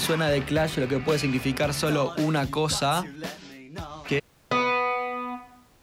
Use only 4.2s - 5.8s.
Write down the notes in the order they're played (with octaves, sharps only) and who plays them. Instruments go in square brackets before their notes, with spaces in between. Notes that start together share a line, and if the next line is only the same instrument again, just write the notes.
[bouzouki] B3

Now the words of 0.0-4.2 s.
suena de Clash, lo que puede significar solo una cosa, que